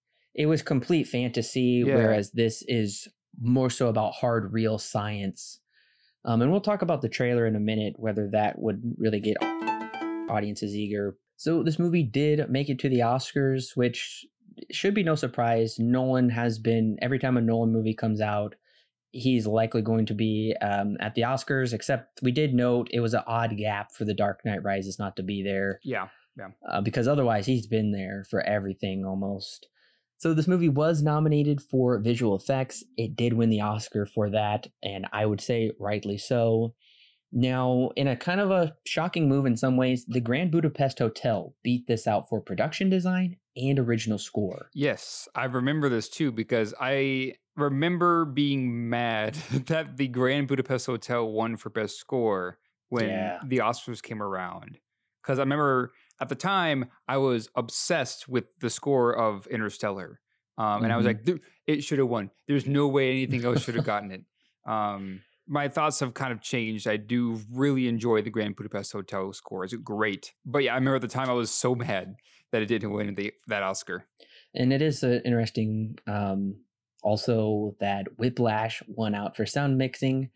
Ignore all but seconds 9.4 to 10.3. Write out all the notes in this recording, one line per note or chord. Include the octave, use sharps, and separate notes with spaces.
E4 G5
A3
A5
A3
G5
E4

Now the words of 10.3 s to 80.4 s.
audiences eager. So this movie did make it to the Oscars, which should be no surprise. Nolan has been every time a Nolan movie comes out, he's likely going to be um, at the Oscars. Except we did note it was an odd gap for The Dark Knight Rises not to be there Yeah. uh, because otherwise he's been there for everything almost. So this movie was nominated for visual effects. It did win the Oscar for that, and I would say rightly so. Now, in a kind of a shocking move in some ways, the Grand Budapest Hotel beat this out for production design and original score. Yes, I remember this too because I remember being mad that the Grand Budapest Hotel won for best score when Yeah. the Oscars came around. Because I remember at the time I was obsessed with the score of Interstellar. Um, and I was Mhm. like, it should have won. There's no way anything else should have gotten it. Um, my thoughts have kind of changed. I do really enjoy the Grand Budapest Hotel score. It's great. But yeah, I remember at the time I was so mad that it didn't win the, that Oscar. And it is uh, interesting. Um, also, that Whiplash won out for sound mixing.